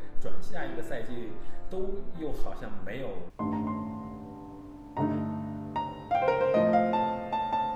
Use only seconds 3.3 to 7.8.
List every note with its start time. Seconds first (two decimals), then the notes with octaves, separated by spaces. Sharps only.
3.39 A1 G2 D#3 A3 C6
3.53 A#5
3.67 C6
4.97 G2 D3 A3 D#4 A#5
5.76 A#5
6.11 F5
6.15 G5
6.22 C5
6.28 A#4
6.41 C5
6.54 A2 F3 C4 D#5
6.73 F5
6.93 A5
7.33 A5
7.53 A5